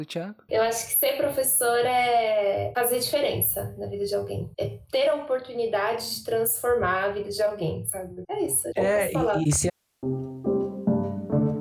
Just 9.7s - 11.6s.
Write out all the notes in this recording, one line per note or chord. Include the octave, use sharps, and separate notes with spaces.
C3
G3 C4 G4
G2
D3 A3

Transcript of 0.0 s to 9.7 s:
Thiago. Eu acho que ser professor é fazer diferença na vida de alguém. É ter a oportunidade de transformar a vida de alguém, sabe? É isso. É, e, e ser